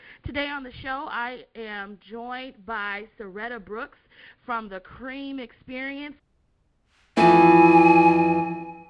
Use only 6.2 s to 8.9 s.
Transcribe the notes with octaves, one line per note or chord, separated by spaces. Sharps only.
F2 E3 E4 G#5